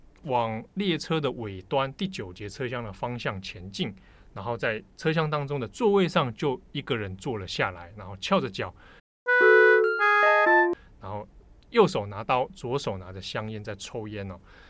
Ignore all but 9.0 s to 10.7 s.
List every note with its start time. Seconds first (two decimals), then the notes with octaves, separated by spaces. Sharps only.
9.28 B4
9.41 F#4 A4
9.84 F6
10.00 G#4
10.23 D#5 A5
10.46 F4 A5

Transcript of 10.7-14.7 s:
然后右手拿刀，左手拿着香烟在抽烟哦。